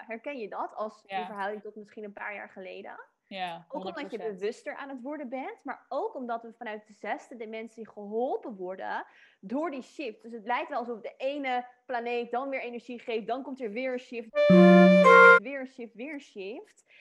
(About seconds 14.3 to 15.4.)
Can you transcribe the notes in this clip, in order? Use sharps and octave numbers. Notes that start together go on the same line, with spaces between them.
D5
F#3 F4
A#4 C5 C#6